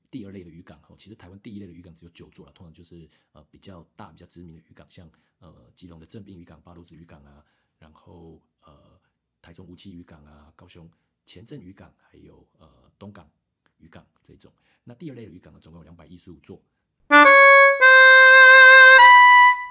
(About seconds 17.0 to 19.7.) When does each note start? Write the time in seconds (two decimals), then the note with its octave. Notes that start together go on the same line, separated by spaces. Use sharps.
17.12 D4
17.25 C#5
17.82 C5
18.98 B5